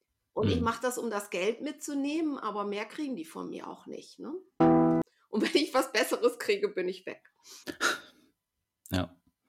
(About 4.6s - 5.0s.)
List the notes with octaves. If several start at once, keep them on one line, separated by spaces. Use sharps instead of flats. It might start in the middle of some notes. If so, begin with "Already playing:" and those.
Already playing: E3 B3 E4 G4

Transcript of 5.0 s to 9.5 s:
Und wenn ich was Besseres kriege, bin ich weg. Ja.